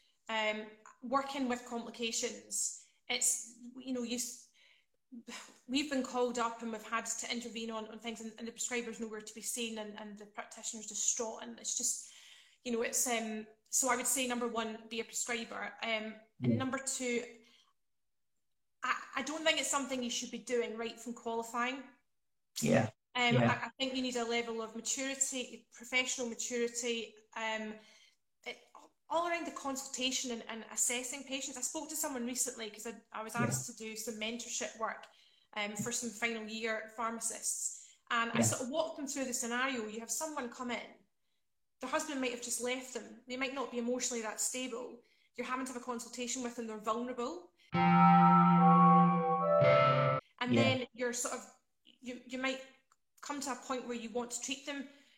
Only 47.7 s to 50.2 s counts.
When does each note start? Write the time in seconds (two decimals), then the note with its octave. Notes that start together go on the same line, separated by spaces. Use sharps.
47.74 F3 G5 A#5 E6
48.57 B4 G5 C#6
49.40 D5 E5 E6
49.61 C#3 C5